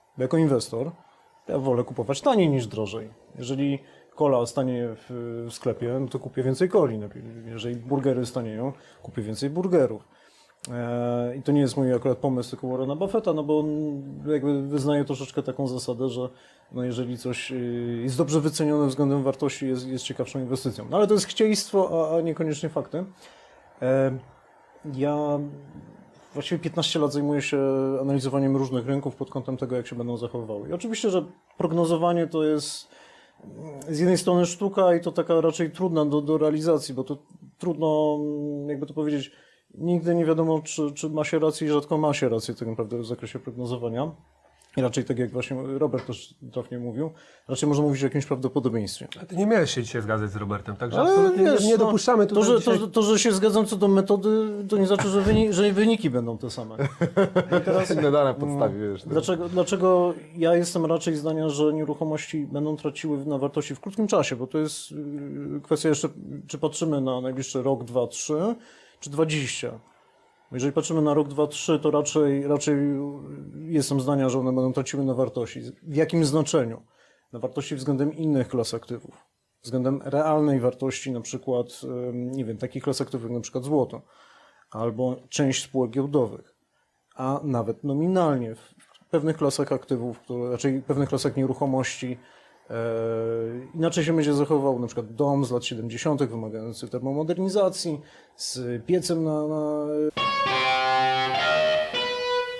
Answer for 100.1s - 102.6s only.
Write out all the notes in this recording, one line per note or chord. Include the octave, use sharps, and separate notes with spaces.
C#5
G4 C5
D#5 F5
B4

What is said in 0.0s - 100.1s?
Jako inwestor ja wolę kupować taniej niż drożej. Jeżeli kola stanie w sklepie, no to kupię więcej coli. Jeżeli burgery stanieją, kupię więcej burgerów. E, I to nie jest mój akurat pomysł, tylko Warrena Buffetta, no bo on jakby wyznaje troszeczkę taką zasadę, że no jeżeli coś y, jest dobrze wycenione względem wartości, jest, jest ciekawszą inwestycją. No ale to jest chciejstwo, a, a niekoniecznie fakty. E, Ja właściwie 15 lat zajmuję się analizowaniem różnych rynków pod kątem tego, jak się będą zachowywały. I oczywiście, że prognozowanie to jest z jednej strony sztuka i to taka raczej trudna do, do realizacji, bo to trudno, jakby to powiedzieć, nigdy nie wiadomo, czy, czy ma się rację i rzadko ma się rację tak naprawdę w zakresie prognozowania. I raczej tak jak właśnie Robert też trafnie mówił, raczej można mówić o jakimś prawdopodobieństwie. A ty nie miałeś się dzisiaj zgadzać z Robertem, także Ale absolutnie wiesz, nie, nie no, dopuszczamy to tutaj że, dzisiaj... to, to, że się zgadzam co do metody, to nie znaczy, że, wyni, że wyniki będą te same. I teraz, Inne dane podstawi, wiesz. Dlaczego, dlaczego ja jestem raczej zdania, że nieruchomości będą traciły na wartości w krótkim czasie? Bo to jest yy, kwestia jeszcze, czy patrzymy na najbliższy rok, dwa, trzy, czy dwadzieścia. Jeżeli patrzymy na rok, dwa, trzy, to raczej, raczej jestem zdania, że one będą traciły na wartości. W jakim znaczeniu? Na wartości względem innych klas aktywów. Względem realnej wartości, na przykład, nie wiem, takich klas aktywów jak na przykład złoto, albo część spółek giełdowych a nawet nominalnie w pewnych klasach aktywów, które, raczej pewnych klasach nieruchomości inaczej się będzie zachował na przykład dom z lat 70. wymagający termomodernizacji z piecem na, na,